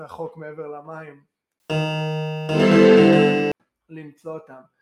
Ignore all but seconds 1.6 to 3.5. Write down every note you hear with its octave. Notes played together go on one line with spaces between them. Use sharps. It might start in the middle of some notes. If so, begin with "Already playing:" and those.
D#3
D#3 G3 B3 E4 A4 C5
E3
E3
D3
D3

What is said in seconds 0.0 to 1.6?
רחוק מעבר למים